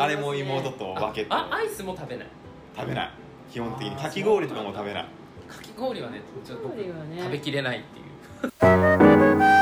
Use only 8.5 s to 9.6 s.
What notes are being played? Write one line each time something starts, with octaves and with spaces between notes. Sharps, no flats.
F#2 E5
D#5
D#3 G#3 B3 D5
C#5
G5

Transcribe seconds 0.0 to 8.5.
スあれも妹と分けて。あアイスも食べない。食べない。基本的に。かき氷とかも食べない。かき氷はねちょっとね食べきれないっていう。